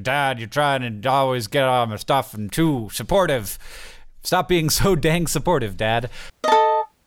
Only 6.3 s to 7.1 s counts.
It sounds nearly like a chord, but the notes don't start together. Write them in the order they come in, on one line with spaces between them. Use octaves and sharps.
D#5 A5 A4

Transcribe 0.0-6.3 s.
dad, you're trying to always get all my stuff and too supportive. Stop being so dang supportive, dad.